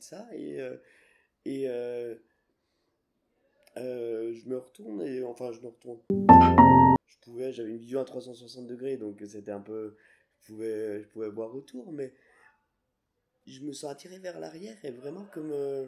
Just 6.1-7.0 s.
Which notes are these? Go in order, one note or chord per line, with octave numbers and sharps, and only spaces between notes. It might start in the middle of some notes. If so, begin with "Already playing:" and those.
Already playing: G3
F2 A5
C3 A#5